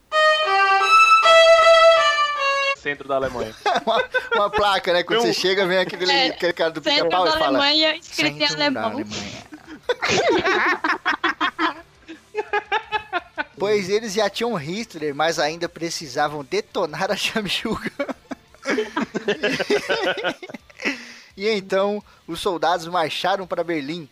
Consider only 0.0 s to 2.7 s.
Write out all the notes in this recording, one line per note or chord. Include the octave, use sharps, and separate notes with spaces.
D#5
G4
E6
E5
E5
D5
C#5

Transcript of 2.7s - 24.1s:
Centro da Alemanha. Uma, uma placa, né? Quando Meu- você chega, vem aquele, É, aquele cara do pica-pau e fala... Alemanha, escrito em Centro da alemão. Pois eles já tinham Hitler, mas ainda precisavam detonar a chamichuga. E então, os soldados marcharam para Berlim.